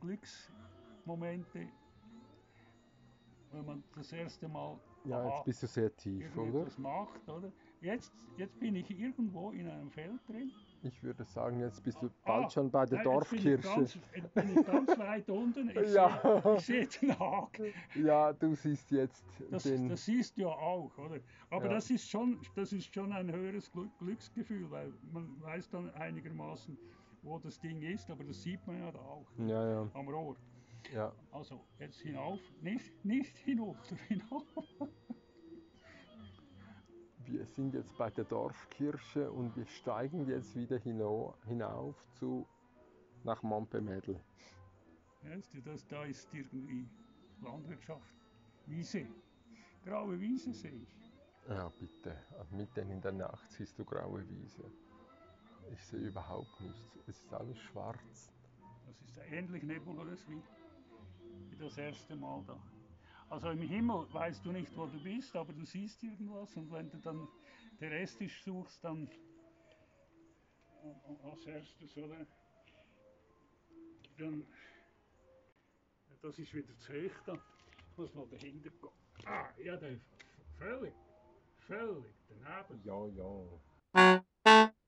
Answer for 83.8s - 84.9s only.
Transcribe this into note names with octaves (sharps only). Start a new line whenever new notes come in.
F#3
A3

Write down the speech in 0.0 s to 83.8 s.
Glücksmomente, wenn man das erste Mal ja aha, jetzt bist du sehr tief, oder? macht. Oder? Jetzt, jetzt bin ich irgendwo in einem Feld drin. Ich würde sagen, jetzt bist du Ah, bald schon bei der nein, jetzt bin ich Dorfkirche. Ganz, jetzt bin ich ganz weit unten. Ich Ja. sehe, ich sehe den Haken. Ja, du siehst jetzt Das, den. das siehst du ja auch, oder? Aber Ja. das, ist schon, das ist schon ein höheres Glück, Glücksgefühl, weil man weiß dann einigermaßen, wo das Ding ist, aber das sieht man ja da auch Ja, ja, am Rohr. ja. Also jetzt hinauf, nicht, nicht hinunter, hinauf. Wir sind jetzt bei der Dorfkirche und wir steigen jetzt wieder hinauf zu nach Montpellier. Weißt du, das, da ist irgendwie Landwirtschaft, Wiese, graue Wiese sehe ich. Ja, bitte. Mitten in der Nacht siehst du graue Wiese. Ich sehe überhaupt nichts. Es ist alles schwarz. Das ist ähnlich nebulös wie das erste Mal da. Also im Himmel weißt du nicht, wo du bist, aber du siehst irgendwas und wenn du dann terrestrisch suchst, dann als erstes, oder? Dann, das ist wieder zu hoch dann. Ich muss mal dahinter gehen. Ah, ja, der völlig, völlig daneben. Ja, ja.